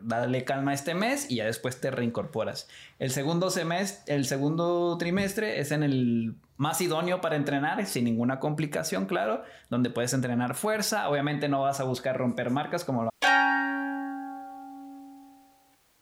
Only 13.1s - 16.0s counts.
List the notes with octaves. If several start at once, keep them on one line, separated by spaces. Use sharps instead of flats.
C#4 G5 G#5 A#5